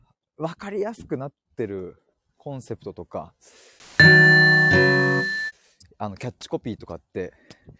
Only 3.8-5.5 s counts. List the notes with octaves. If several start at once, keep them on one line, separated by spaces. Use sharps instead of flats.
D#3 F#3 A6
C#3 F#3 B4